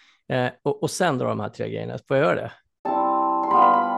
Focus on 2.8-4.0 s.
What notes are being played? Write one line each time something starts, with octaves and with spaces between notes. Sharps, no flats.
G3 C4 E4 A5
C6
G3 B3 F4 B5
B5
B5